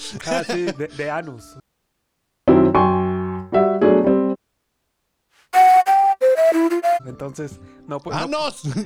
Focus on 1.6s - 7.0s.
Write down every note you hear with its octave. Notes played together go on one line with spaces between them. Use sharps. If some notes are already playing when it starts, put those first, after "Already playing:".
F#2 D#3 F#3 C4 D#4 E4
F#2 G5 G#5 C6 C#6
G3 F#4 E5
B2 F#3 A3 D4 G#4
G3 C4
F#5
G5
C5
E5
E4
F4
F5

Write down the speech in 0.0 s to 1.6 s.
Ah, sí, de, de Anus.